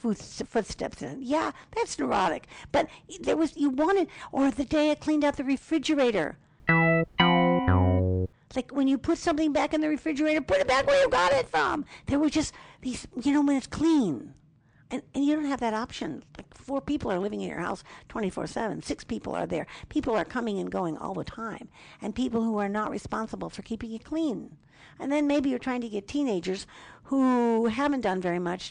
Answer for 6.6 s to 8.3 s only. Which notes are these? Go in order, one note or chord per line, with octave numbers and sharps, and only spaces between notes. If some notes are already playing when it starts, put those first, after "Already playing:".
E3 E5
F3 C4 F#5 B5
F#2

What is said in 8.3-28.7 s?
Like when you put something back in the refrigerator, put it back where you got it from. There were just these you know when it's clean. And, and you don't have that option. Like four people are living in your house 24 7. Six people are there. People are coming and going all the time. And people who are not responsible for keeping it clean. And then maybe you're trying to get teenagers who haven't done very much